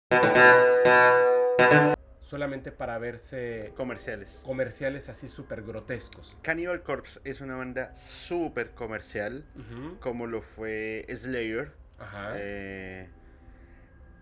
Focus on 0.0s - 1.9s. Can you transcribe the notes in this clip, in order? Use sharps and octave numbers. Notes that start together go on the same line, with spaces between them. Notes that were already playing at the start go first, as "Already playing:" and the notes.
B2
A2
B2
B2
B2
D3